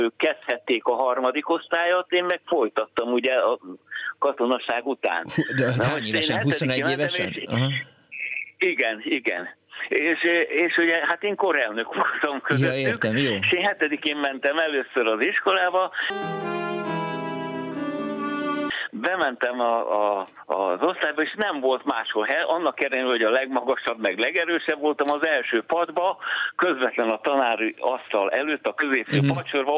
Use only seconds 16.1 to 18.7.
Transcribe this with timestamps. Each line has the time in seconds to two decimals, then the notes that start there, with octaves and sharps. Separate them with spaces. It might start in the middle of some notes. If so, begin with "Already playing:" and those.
Already playing: G#3 G4
16.22 E3
16.43 G#3 F4
16.65 G#3
16.87 E3 E4
17.10 C3
17.32 C3
17.53 C3
17.75 C#4 D4
17.98 A3
18.19 A3 D4
18.41 F#3